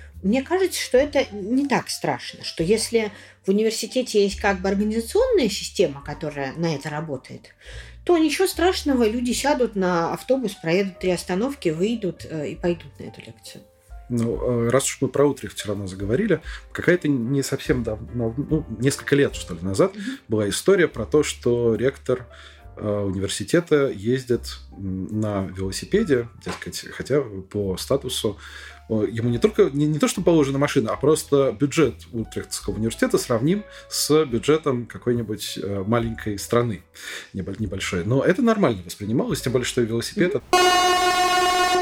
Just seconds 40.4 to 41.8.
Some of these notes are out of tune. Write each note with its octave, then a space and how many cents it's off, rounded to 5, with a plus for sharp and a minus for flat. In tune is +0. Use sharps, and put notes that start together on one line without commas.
F#4 -40